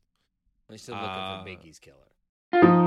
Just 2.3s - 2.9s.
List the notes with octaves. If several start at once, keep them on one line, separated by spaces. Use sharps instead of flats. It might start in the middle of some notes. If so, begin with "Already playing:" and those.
F4
F3 D#4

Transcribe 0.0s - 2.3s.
They're still looking Uh, for Biggie's killer.